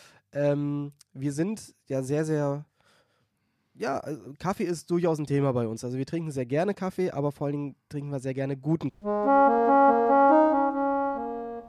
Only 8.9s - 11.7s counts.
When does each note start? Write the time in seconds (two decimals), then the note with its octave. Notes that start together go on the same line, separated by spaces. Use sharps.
9.04 G#3
9.25 C#4
9.47 A#3
9.68 C#4
9.88 A#3
10.09 C#4
10.31 D#4
10.51 C#4
10.73 C#4
11.15 A#3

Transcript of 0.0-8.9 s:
Ähm, wir sind ja sehr, sehr ja, also Kaffee ist durchaus ein Thema bei uns. Also wir trinken sehr gerne Kaffee, aber vor allen Dingen trinken wir sehr gerne guten